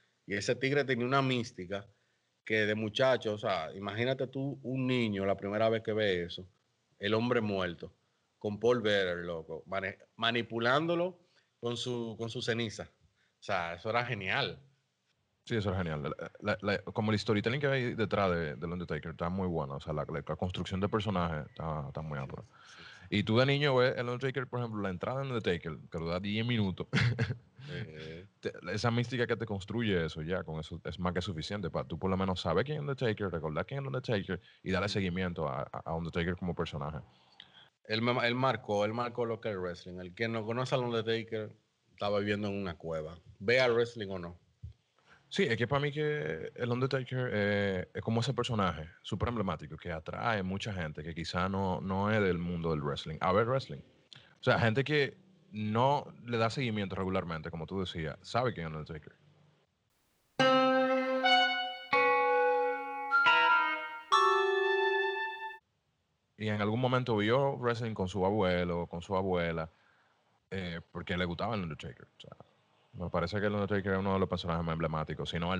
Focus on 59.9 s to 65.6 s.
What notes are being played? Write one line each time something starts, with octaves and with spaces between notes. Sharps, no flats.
C4
F#5
C#4 B4
F6
E4 B4 A#5
D#4
F#4 G4 A5 C#6 D6 E6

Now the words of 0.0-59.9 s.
Y ese tigre tenía una mística que de muchacho, o sea, imagínate tú un niño la primera vez que ve eso, el hombre muerto, con Paul Bearer, loco, manipulándolo con su, con su ceniza. O sea, eso era genial. Sí, eso es genial. La- la- la- como el storytelling que hay detrás de, del Undertaker está muy bueno. O sea, la, construcción de personaje está, está muy amplia. Y tú de niño ves el Undertaker, por ejemplo, la entrada del Undertaker, que dura 10 minutos. Eh, esa mística que te construye eso ya, con eso es más que suficiente para tú por lo menos saber quién es Undertaker, recordar quién es Undertaker y darle seguimiento a, a- Undertaker como personaje. él, él marcó, él marcó lo que es el wrestling. El que no conoce al Undertaker estaba viviendo en una cueva. Vea el wrestling o no. Sí, es que para mí que el Undertaker eh, es como ese personaje súper emblemático que atrae mucha gente que quizá no, no es del mundo del wrestling a ver wrestling. O sea, gente que no le da seguimiento regularmente, como tú decías, sabe quién es Undertaker.